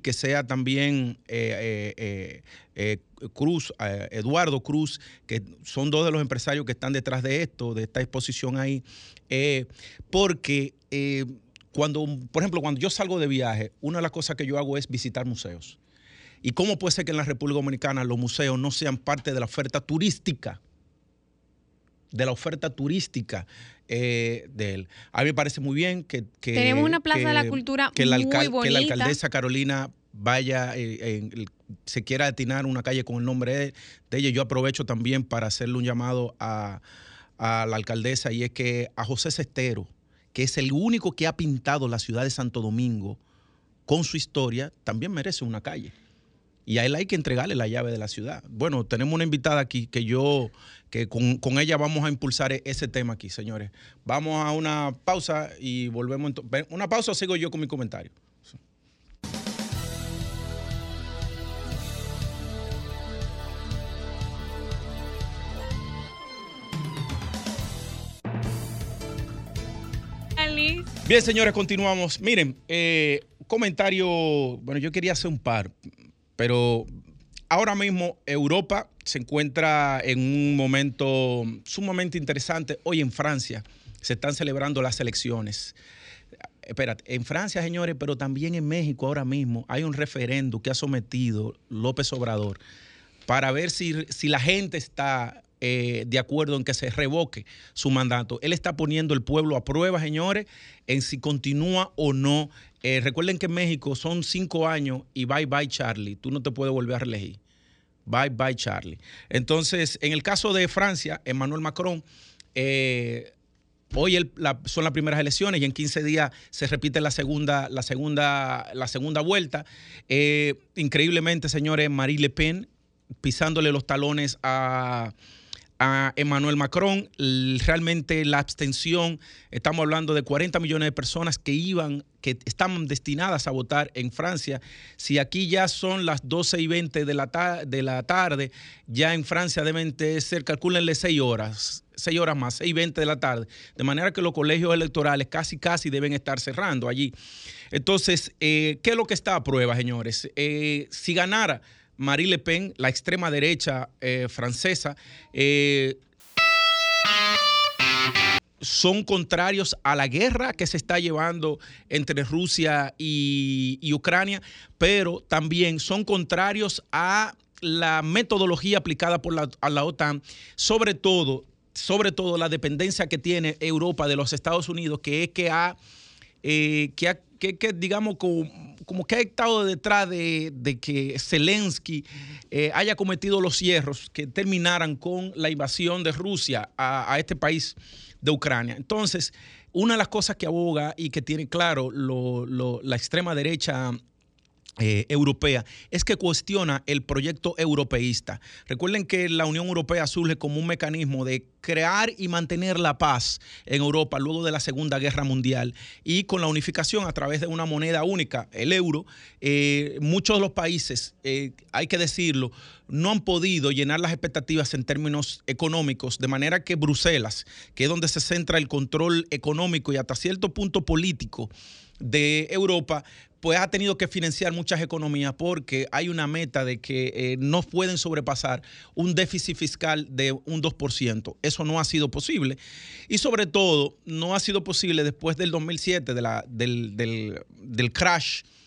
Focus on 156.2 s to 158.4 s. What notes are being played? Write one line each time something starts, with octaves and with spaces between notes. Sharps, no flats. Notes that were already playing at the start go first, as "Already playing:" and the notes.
E5
G#3
D5
C3
F#2 G3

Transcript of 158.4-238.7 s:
son contrarios a la guerra que se está llevando entre Rusia y, Ucrania, pero también son contrarios a la metodología aplicada por la, a la OTAN, sobre todo, sobre todo la dependencia que tiene Europa de los Estados Unidos, que es que ha, eh, que ha que, digamos, como, que ha estado detrás de, que Zelensky eh, haya cometido los cierros que terminaran con la invasión de Rusia a, este país de Ucrania. Entonces, una de las cosas que aboga y que tiene claro la extrema derecha eh, europea es que cuestiona el proyecto europeísta. Recuerden que la Unión Europea surge como un mecanismo de crear y mantener la paz en Europa luego de la Segunda Guerra Mundial y con la unificación a través de una moneda única, el euro, eh, muchos de los países, eh, hay que decirlo, no han podido llenar las expectativas en términos económicos, de manera que Bruselas, que es donde se centra el control económico y hasta cierto punto político, de Europa, pues ha tenido que financiar muchas economías porque hay una meta de que eh, no pueden sobrepasar un déficit fiscal de un 2%. Eso no ha sido posible. Y sobre todo, no ha sido posible después del 2007, de la, del, del crash